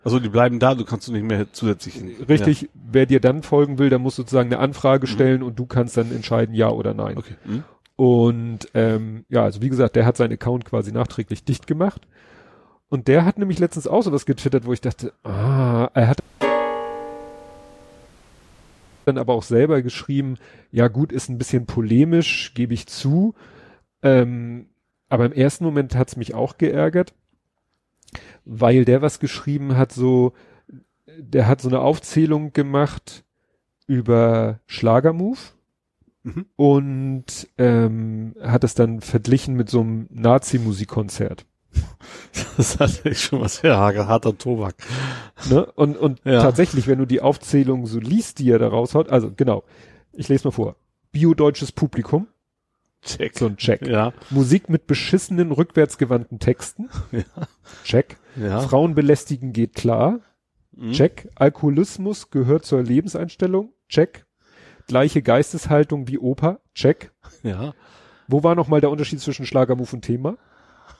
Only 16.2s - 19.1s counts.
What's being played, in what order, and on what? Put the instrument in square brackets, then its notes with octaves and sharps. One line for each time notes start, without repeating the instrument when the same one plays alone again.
[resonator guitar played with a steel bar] B3 D4 G#4 A#4 C#5